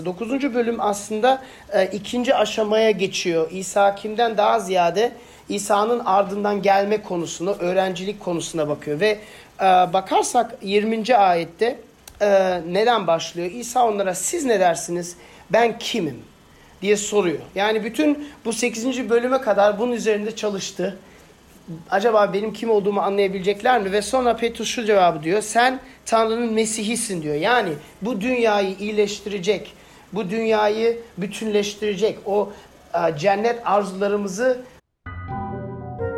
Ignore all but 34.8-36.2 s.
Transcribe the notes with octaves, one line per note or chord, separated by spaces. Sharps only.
F2 D#6 F#6 B6
F2 B2 G#3 G5 B5
G3 G4
F#5
F#2 A#4 C5